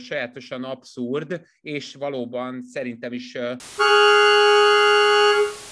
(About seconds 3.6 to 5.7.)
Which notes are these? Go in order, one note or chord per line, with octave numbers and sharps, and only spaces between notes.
G#4 C#6 F6 F#6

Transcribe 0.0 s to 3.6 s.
sajátosan abszurd, és valóban szerintem is